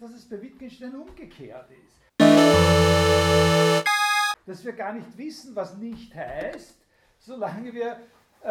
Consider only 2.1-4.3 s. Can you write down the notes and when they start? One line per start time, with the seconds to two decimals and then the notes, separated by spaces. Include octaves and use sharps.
2.20 E3 A3 D4 D#5 E5
2.37 E3 A4 D5
2.54 F2
3.86 G#5 D#6 G#6 C7